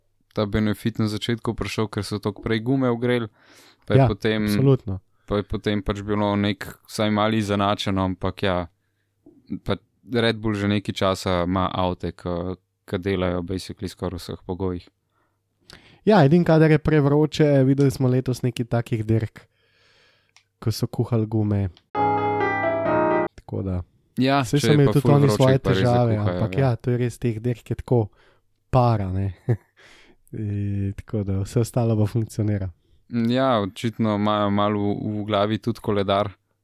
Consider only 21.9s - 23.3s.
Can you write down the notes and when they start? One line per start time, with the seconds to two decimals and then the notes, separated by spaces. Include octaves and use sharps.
21.95 G#2 E3 G#3 C#4 G#4
22.18 G#4
22.40 G4
22.63 E4
22.85 A#1 A#2 G#3 D#4
23.11 G4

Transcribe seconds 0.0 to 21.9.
ta benefit na začetku prišel, ker so tako prej gume ogreli, pa je Ja, potem. Absolutno. pa je potem pač bilo nek, vsaj mali zanačeno, ampak ja, pa Red Bull že nekaj časa ima avte, ki delajo basically skoraj v vseh pogojih. Ja, edin kadar je prevroče, videli smo letos nekaj takih dirk, ko so kuhali gume.